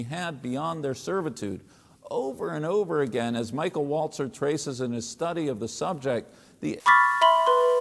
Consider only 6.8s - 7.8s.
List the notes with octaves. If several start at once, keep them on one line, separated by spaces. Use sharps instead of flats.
B5 C#6 D6 F6 A6 B6
E5 B5 C6 F#7
B4 C6